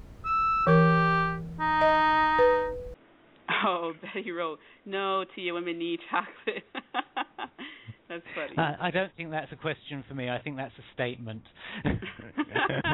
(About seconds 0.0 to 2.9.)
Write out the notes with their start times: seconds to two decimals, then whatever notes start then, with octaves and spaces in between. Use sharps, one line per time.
0.25 E6
0.67 E3 G4 A#4
1.60 D#4
1.81 D#5
2.39 B4